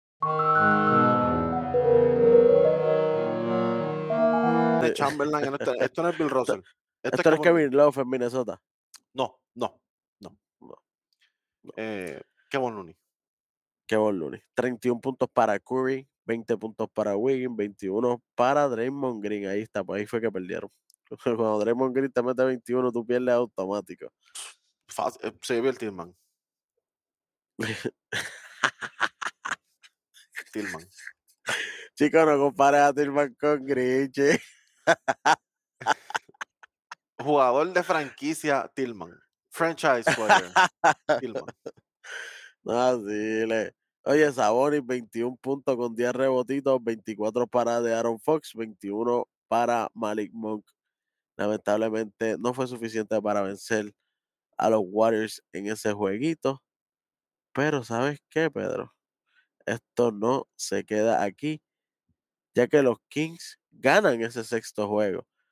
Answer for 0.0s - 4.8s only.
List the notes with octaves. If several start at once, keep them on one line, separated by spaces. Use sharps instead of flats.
D#3 C#6
E6
G#2 F#6
F#6
B2 E6
E2
C#3 F#5
B4
E2 A#4
F#3 A#4
A#4
B4
D#3 C#5
D#5
F#3
A#2
F#3
D#3
A#3 E5
G#5
E3 F#5